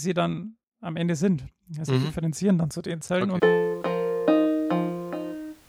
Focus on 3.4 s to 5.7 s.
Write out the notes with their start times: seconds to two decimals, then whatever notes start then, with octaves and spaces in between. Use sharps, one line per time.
3.42 F3 A4
3.84 F3 A#4
4.28 D#4
4.70 F3
5.12 D#4